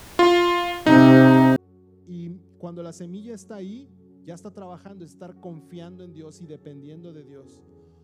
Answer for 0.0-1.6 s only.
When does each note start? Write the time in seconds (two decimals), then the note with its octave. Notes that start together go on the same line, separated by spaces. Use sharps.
0.19 F4
0.86 C3 D#4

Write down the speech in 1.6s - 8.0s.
Y cuando la semilla está ahí, ya está trabajando, estar confiando en Dios y dependiendo de Dios.